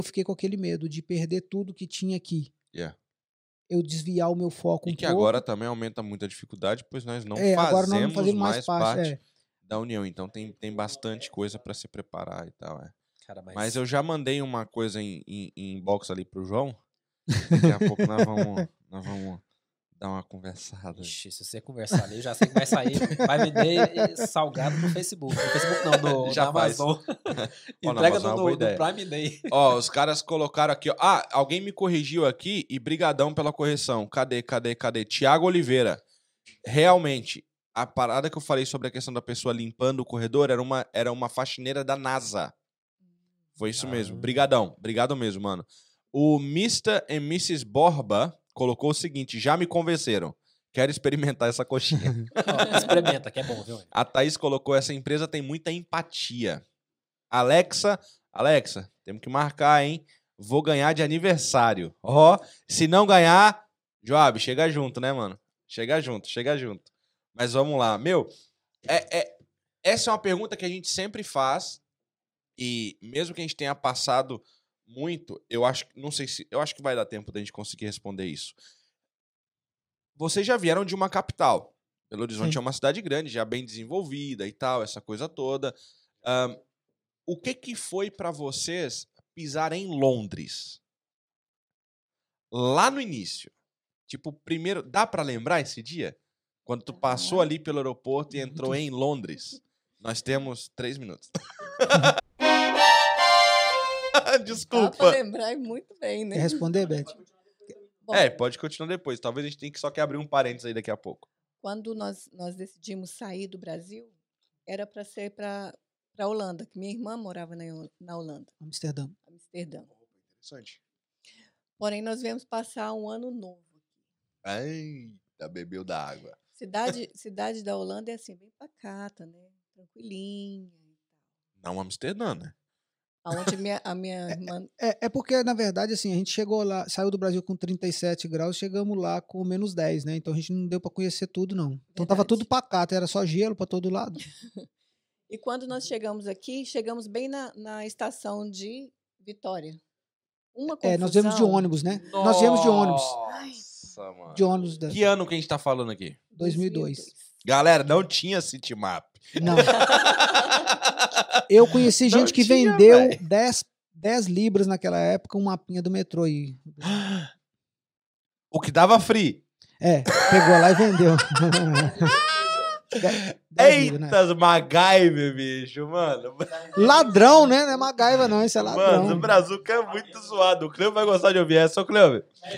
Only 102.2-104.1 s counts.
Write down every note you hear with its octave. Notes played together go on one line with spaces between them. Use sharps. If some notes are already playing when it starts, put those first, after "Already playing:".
C4 D#4 F#4
D5 E5 G5 A5 A#5
D5 F5 G5 C6
C5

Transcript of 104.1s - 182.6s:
pra Desculpa. lembrar muito bem, né? Quer responder, Beth? Bom, É, pode continuar depois. Talvez a gente tenha que só que abrir um parênteses aí daqui a pouco. quando nós, nós decidimos sair do Brasil, era para ser para a Holanda, que minha irmã morava na, na Holanda, Amsterdã. Amsterdã. Interessante. Porém, nós viemos passar um ano novo. Ai, tá bebeu da água. Cidade, cidade da Holanda é assim, bem pacata, né? Tranquilinha. e tal. Não Amsterdã, né? Aonde minha, a minha irmã. É, é porque, na verdade, assim, a gente chegou lá, saiu do Brasil com 37 graus, chegamos lá com menos 10, né? Então a gente não deu pra conhecer tudo, não. Então tava Verdade. tudo pacato, era só gelo pra todo lado. E quando nós chegamos aqui, chegamos bem na, na estação de Vitória. Uma confusão. É, nós viemos de ônibus, né? Nós viemos de ônibus. Nossa, mano. De ônibus da Que ano que a gente tá falando aqui? 2002. Galera, não tinha Citymap. Não. Eu conheci Não gente que tinha, vendeu véi. 10, 10 libras naquela época um mapinha do metrô aí. O que dava free. É, pegou lá e vendeu. De- 10 libras, né? Eita, MacGyver, bicho, mano. Ladrão, né? Não é MacGyver, não. Isso é ladrão. Mano, o Brazuca é muito zoado. O Cleo vai gostar de ouvir essa, ô Cleo.